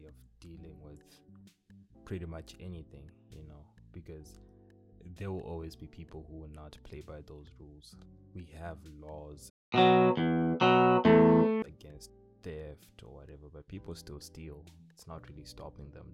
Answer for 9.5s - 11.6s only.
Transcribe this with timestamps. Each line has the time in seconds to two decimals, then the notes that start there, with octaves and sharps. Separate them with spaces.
9.74 B2 F#3
10.17 E2
10.61 B2 F#3
11.05 E2 A3